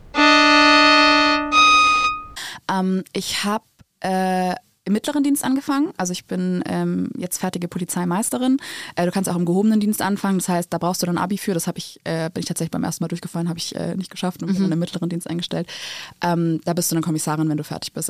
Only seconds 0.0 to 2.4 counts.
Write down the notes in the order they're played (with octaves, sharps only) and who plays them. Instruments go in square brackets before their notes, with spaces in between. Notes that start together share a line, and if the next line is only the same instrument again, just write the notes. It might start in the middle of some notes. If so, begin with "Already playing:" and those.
[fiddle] D4 D#5
D#6